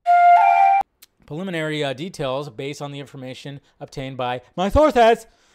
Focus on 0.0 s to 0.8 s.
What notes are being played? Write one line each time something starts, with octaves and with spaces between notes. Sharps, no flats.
F5
A5
G5